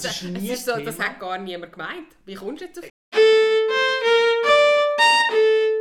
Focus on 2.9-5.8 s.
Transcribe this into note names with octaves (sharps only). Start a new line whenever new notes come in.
A4
C5
A#4
D5
A#5
A4